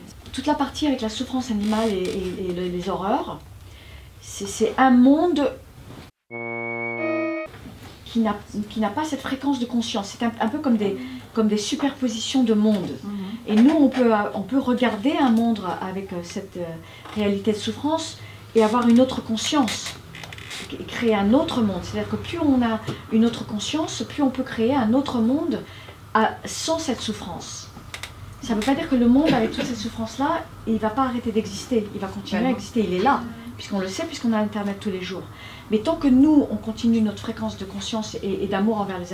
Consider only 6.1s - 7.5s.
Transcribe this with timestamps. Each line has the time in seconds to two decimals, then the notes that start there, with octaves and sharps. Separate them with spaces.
6.31 A#2 C#7
7.00 E4 D#5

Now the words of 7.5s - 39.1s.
qui n'a, pas cette fréquence de conscience. C'est un, un peu comme des, comme des superpositions de mondes. Et nous, on peut, on peut regarder un monde avec euh, cette euh, réalité de souffrance et avoir une autre conscience et créer un autre monde. C'est-à-dire que plus on a une autre conscience, plus on peut créer un autre monde à- sans cette souffrance. Ça ne veut pas dire que le monde avec toute cette souffrance-là, il ne va pas arrêter d'exister. Il va continuer Ben à exister. Il est là, puisqu'on le sait, puisqu'on a Internet tous les jours. Mais tant que nous, on continue notre fréquence de conscience et, et d'amour envers les